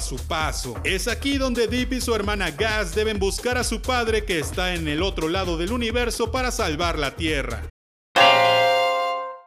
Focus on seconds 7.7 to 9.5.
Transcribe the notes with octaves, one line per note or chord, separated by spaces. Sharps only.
C#3 G4 C5 F5 A#5